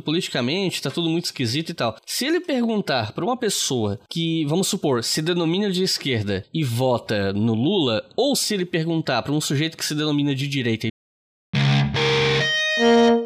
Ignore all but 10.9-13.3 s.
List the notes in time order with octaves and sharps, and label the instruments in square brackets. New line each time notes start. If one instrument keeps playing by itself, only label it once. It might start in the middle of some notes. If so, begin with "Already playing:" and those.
[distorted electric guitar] C#2
C#2 A#4
D#5
[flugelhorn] A#3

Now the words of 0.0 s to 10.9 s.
politicamente, está tudo muito esquisito e tal. Se ele perguntar para uma pessoa que, vamos supor, se denomina de esquerda e vota no Lula, ou se ele perguntar para um sujeito que se denomina de direita e